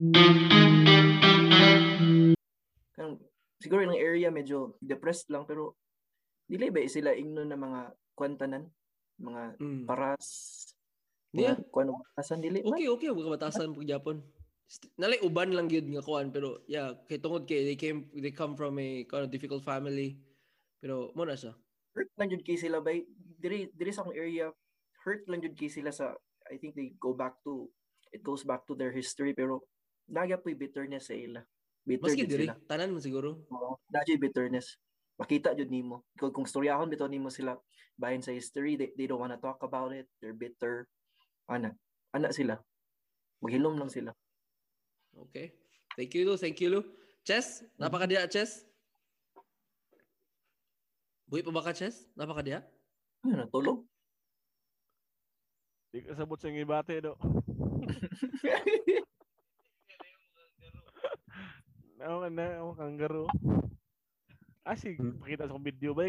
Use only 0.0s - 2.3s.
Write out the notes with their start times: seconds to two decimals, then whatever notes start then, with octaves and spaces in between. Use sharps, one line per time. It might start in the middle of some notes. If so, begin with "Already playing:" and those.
Already playing: E3
0.16 F3
0.52 D#3 G#3
0.87 G3
1.24 E3 G3
1.53 F#3
1.60 G3
1.96 E3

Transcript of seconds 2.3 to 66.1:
kan siguro yung area medyo depressed lang pero dili ba sila ingno na mga kwantanan mga Mm. paras Yeah. mga kuan batasan dili. Okay, okay, wag batasan pag Japon. St- Nalay uban lang gyud nga kuan pero yeah, kay tungod kay they came they come from a kind of difficult family. Pero mo na siya. hurt lang jud kay sila bay diri diri sa akong area hurt lang jud kay sila sa I think they go back to it goes back to their history pero naga po'y bitterness sa ila bitter Maski diri, sila tanan mo siguro. Oo, jud bitterness makita jud nimo kung kung storyahon bitaw nimo sila bahin sa history they, they don't wanna talk about it they're bitter ana ana sila maghilom lang sila Okay. Thank you, Lu. Thank you, Lu. Chess, napakadiya, Chess. Buhi pa ba ka, Chess? Napakadiya? ano natulog Di ka sabot sa ngibate do. Ako na, ako kangaroo. Ah, sige, pakita sa akong video ba?